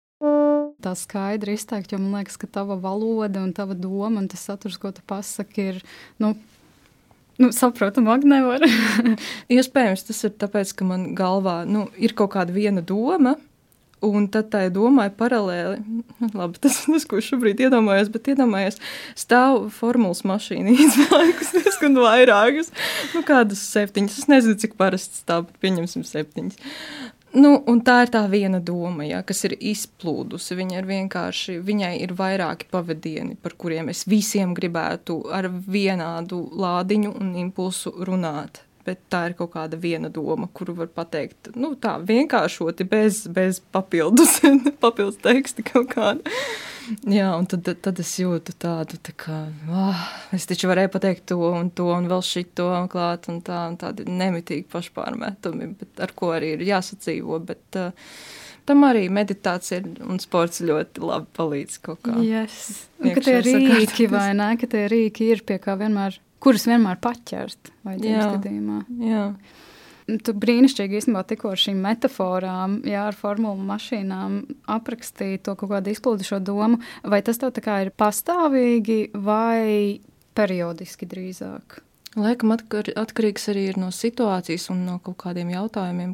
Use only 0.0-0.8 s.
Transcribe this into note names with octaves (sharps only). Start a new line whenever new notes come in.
D4